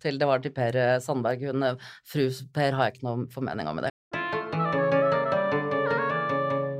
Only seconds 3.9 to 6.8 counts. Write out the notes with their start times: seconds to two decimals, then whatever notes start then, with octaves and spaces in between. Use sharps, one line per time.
4.13 E4 F4
4.32 A3
4.52 E3
4.59 E5
4.66 D5
4.72 C#3
4.78 C#5
4.92 C#4 D5
5.03 E5
5.12 A#3 D5
5.25 E5
5.32 G3 D5
5.52 D3
5.71 C#3 D5
5.87 A#3 A#4
5.99 C#5
6.10 E3 D5
6.29 C#3
6.50 C#3